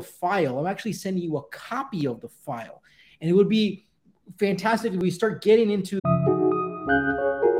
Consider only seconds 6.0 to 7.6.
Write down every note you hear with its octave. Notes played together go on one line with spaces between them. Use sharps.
F#2 C#3 F3 E5 D#6
D#4 F#4 G#4
D#6
C#2 C#4 G#4 F5 F#6 G6
G#4 C#5
F4 F#4 G#4 A#4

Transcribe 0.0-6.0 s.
a file; I'm actually sending you a copy of the file, and it would be fantastic if we start getting into